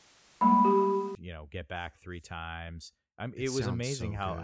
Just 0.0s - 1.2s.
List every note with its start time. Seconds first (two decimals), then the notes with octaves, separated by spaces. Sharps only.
0.41 G3 G#3 A#3 B5
0.65 G4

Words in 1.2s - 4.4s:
You know, "Get Back" three times. I mean, It it, was amazing so how good.